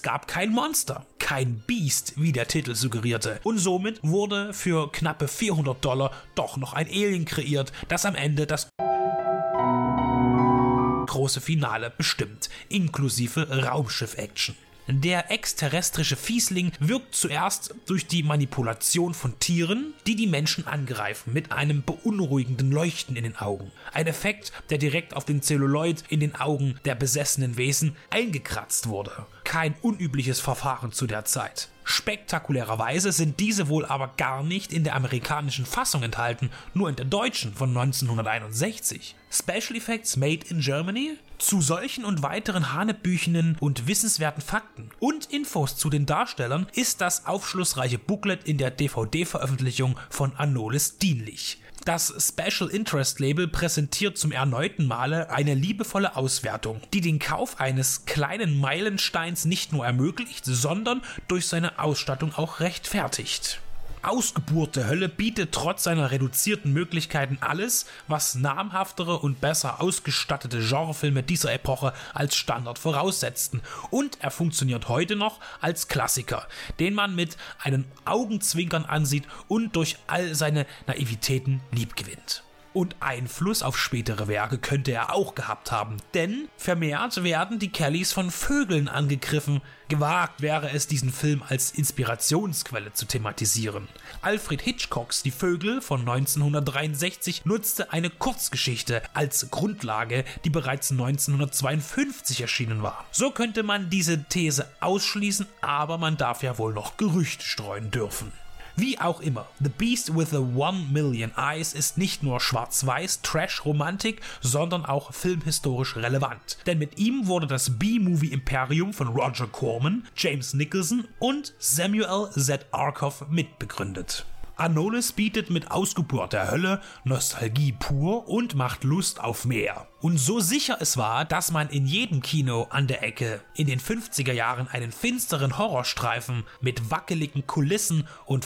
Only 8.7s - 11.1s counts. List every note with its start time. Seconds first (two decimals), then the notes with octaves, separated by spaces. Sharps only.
8.79 F#3 E5 G5
9.05 F#3
9.19 E5 G5
9.32 F#3
9.54 B5
9.58 B2 F#5 A#5
9.85 C#2
9.98 F#5 A#5
10.11 B2
10.33 C#6
10.37 C#2 G5 B5
10.58 A#5 C#6
10.64 B3
10.78 B5 D6
10.91 B2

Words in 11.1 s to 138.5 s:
große Finale bestimmt, inklusive Raumschiff-Action. Der exterrestrische Fiesling wirkt zuerst durch die Manipulation von Tieren, die die Menschen angreifen, mit einem beunruhigenden Leuchten in den Augen. Ein Effekt, der direkt auf den Zelluloid in den Augen der besessenen Wesen eingekratzt wurde. Kein unübliches Verfahren zu der Zeit. Spektakulärerweise sind diese wohl aber gar nicht in der amerikanischen Fassung enthalten, nur in der deutschen von 1961. Special Effects Made in Germany? Zu solchen und weiteren hanebüchenen und wissenswerten Fakten und Infos zu den Darstellern ist das aufschlussreiche Booklet in der DVD-Veröffentlichung von Anolis dienlich. Das Special Interest Label präsentiert zum erneuten Male eine liebevolle Auswertung, die den Kauf eines kleinen Meilensteins nicht nur ermöglicht, sondern durch seine Ausstattung auch rechtfertigt. Ausgeburt der Hölle bietet trotz seiner reduzierten Möglichkeiten alles, was namhaftere und besser ausgestattete Genrefilme dieser Epoche als Standard voraussetzten. Und er funktioniert heute noch als Klassiker, den man mit einem Augenzwinkern ansieht und durch all seine Naivitäten liebgewinnt. Und Einfluss auf spätere Werke könnte er auch gehabt haben, denn vermehrt werden die Kellys von Vögeln angegriffen. Gewagt wäre es, diesen Film als Inspirationsquelle zu thematisieren. Alfred Hitchcocks Die Vögel von 1963 nutzte eine Kurzgeschichte als Grundlage, die bereits 1952 erschienen war. So könnte man diese These ausschließen, aber man darf ja wohl noch Gerüchte streuen dürfen. Wie auch immer, The Beast with the One Million Eyes ist nicht nur schwarz-weiß Trash-Romantik, sondern auch filmhistorisch relevant. Denn mit ihm wurde das B-Movie-Imperium von Roger Corman, James Nicholson und Samuel Z. Arkoff mitbegründet. Anolis bietet mit Ausgeburt der Hölle Nostalgie pur und macht Lust auf mehr. Und so sicher es war, dass man in jedem Kino an der Ecke in den 50er Jahren einen finsteren Horrorstreifen mit wackeligen Kulissen und